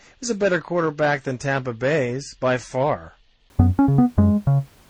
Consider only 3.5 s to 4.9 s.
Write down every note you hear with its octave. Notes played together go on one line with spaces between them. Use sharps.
F#2 B3
C#4
C#3
B3
F#2 G#3
C#3